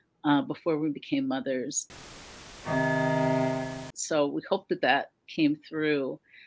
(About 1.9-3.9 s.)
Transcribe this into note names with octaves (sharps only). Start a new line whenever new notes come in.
C3 D#3